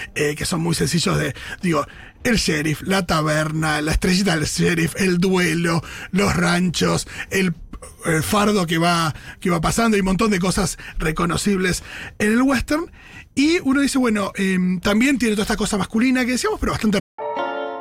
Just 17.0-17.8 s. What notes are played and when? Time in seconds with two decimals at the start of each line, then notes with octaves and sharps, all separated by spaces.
17.18 A4 D5 A#5
17.37 C#4 F4